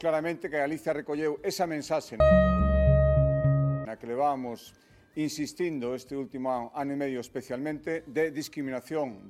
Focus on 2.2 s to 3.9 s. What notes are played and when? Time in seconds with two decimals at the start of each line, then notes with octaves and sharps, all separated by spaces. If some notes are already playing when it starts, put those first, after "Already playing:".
Already playing: C#2 D#5
2.31 F#3
2.59 C#2
2.87 C#3
3.16 C#3
3.44 C#3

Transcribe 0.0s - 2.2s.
claramente que Galicia recolleu esa mensaxe